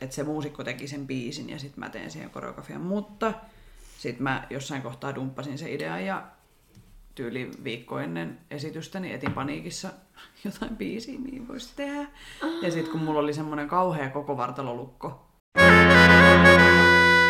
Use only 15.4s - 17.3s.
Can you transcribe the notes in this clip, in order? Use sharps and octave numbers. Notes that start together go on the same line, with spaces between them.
F2 F3 G#3 C#5
A4
C#5
B4
B4
C#5
C#5
B4